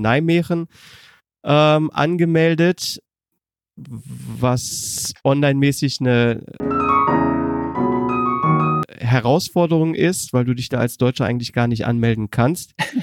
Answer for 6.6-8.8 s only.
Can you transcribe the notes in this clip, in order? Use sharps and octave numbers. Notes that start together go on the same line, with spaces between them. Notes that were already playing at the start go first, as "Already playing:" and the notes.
Already playing: E2 C#3 G#3
E6
D#6
C#6
B5
E2 C#3 E3 G#3 A#5
C#2 B2 F#3 B5
B5
D#6
C#6
D#2 D#3 F#3 C#6
D#6